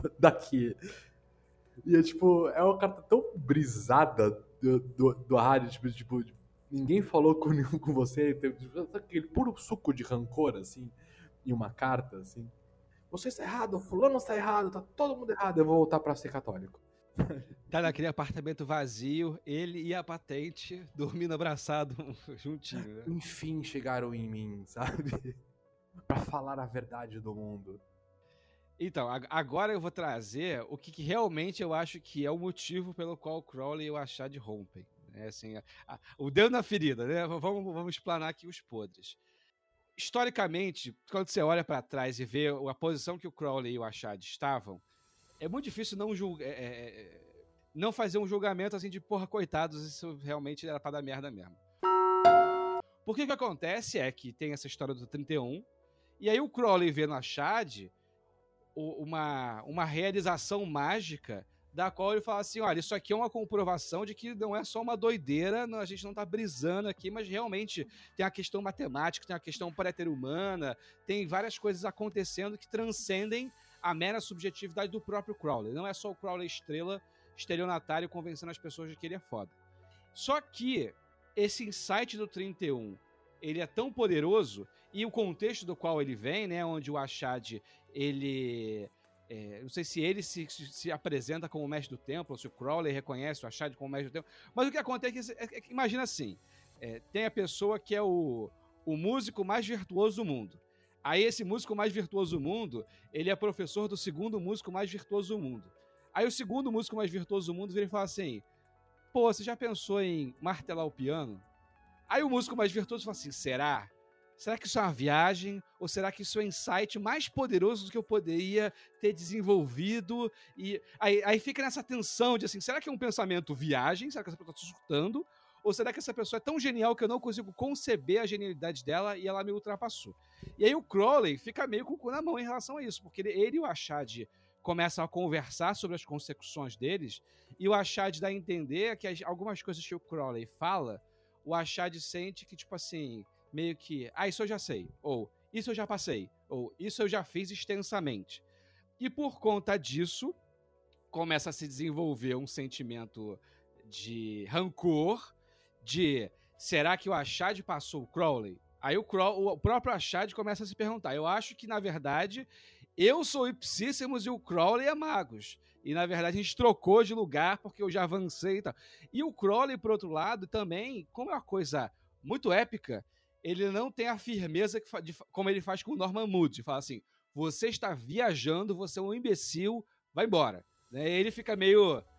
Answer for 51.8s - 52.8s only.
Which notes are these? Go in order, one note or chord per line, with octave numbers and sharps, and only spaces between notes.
F#4 A#5 E6
F5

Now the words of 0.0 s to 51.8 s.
daqui. E é tipo, é uma carta tão brisada do, do, do rádio, tipo, tipo, ninguém falou com, com você, tipo, aquele puro suco de rancor, assim, em uma carta, assim. Você está errado, fulano está errado, tá todo mundo errado, eu vou voltar pra ser católico. Tá naquele apartamento vazio, ele e a patente dormindo abraçado juntinho, né? Enfim chegaram em mim, sabe? pra falar a verdade do mundo. Então, ag- agora eu vou trazer o que, que realmente eu acho que é o motivo pelo qual o Crowley e o Achad rompem. É assim, a- a- o dedo na ferida, né? Vamos, vamos explanar aqui os podres. Historicamente, quando você olha para trás e vê a posição que o Crowley e o Achad estavam, é muito difícil não julgar. não fazer um julgamento assim de porra, coitados, isso realmente era pra dar merda mesmo.